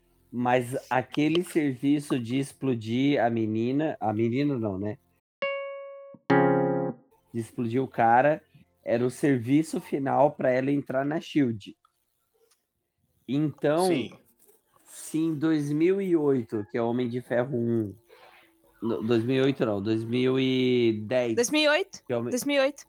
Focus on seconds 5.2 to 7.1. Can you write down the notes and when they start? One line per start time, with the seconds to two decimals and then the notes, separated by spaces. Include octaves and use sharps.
5.42 C#5
6.30 C#3 F3 C4 C#4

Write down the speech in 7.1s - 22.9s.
De explodir o cara, era o serviço final para ela entrar na Shield. Então, Sim. se em 2008, que é Homem de Ferro 1, no- 2008 não, 2010, 2008? que é Homem... 2008.